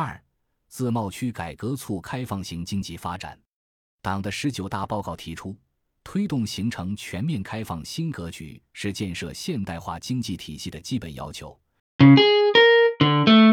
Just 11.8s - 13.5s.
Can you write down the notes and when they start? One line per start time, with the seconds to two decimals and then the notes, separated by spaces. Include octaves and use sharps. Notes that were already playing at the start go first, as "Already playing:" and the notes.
12.01 C#3
12.17 G#4
12.55 A#4
13.01 D3
13.27 A3